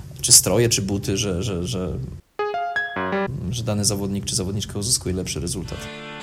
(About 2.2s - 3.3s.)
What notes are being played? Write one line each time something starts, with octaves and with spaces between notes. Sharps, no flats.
G#4
F5
G#6
F#2
G3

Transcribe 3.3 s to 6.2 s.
że dany zawodnik czy zawodniczka uzyskuje lepszy rezultat.